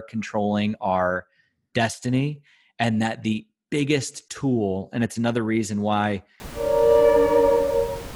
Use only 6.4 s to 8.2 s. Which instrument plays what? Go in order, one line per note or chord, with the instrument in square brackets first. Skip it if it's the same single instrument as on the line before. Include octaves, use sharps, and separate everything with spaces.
[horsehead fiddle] D4 D5 [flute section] A#4 C#5 A#5